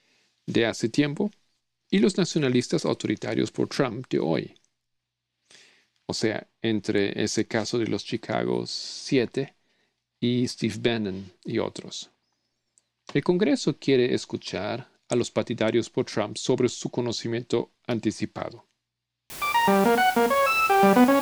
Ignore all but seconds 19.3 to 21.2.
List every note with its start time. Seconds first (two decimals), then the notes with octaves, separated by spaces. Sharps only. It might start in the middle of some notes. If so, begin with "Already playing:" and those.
19.42 D6
19.54 A#5
19.67 G3
19.85 A#3
19.98 F#5
20.16 A#3
20.30 C#5
20.46 E6
20.70 G4
20.83 G3
20.96 B3
21.08 C#4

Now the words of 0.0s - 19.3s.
de hace tiempo y los nacionalistas autoritarios por Trump de hoy. O sea, entre ese caso de los Chicago 7 y Steve Bannon y otros. El Congreso quiere escuchar a los partidarios por Trump sobre su conocimiento anticipado,